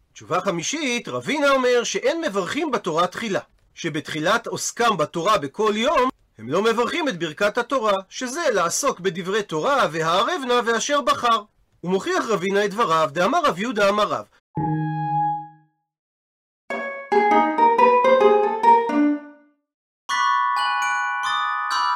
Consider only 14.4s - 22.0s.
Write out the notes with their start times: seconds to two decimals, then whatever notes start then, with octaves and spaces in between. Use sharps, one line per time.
14.57 D#3 G#5
16.70 C#5
17.12 G#4
17.31 D#4
17.58 A#4
17.78 B4
18.04 C5
18.21 G#4
18.43 A4
18.63 A#4
18.89 D4
20.09 B5 C#6 D6 F#6 A6 B6
20.57 G#5 F#6 F#7
20.82 F#6 D7
21.23 C6 D6 D#6 A6
21.71 B5 C6 D6 E6 F6 G6